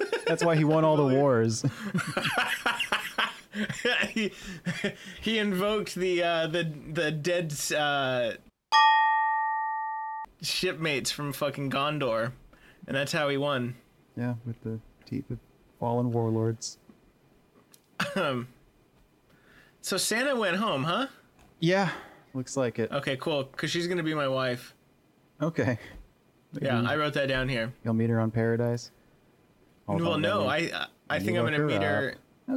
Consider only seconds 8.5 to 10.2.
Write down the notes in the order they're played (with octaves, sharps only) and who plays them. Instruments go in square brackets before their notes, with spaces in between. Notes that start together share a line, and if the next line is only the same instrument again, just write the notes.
[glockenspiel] A5 D6 A#6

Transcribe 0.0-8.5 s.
That's why he won all the wars. he, he invoked the uh, the the dead uh,